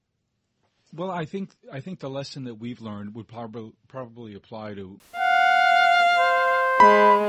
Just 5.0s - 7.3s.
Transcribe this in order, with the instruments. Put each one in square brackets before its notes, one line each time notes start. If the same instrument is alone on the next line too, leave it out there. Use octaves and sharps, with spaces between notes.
[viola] F5 [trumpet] F#5
[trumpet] C5
[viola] G#3 [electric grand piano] B5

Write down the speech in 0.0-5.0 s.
Well, I think I think the lesson that we've learned would probably probably apply to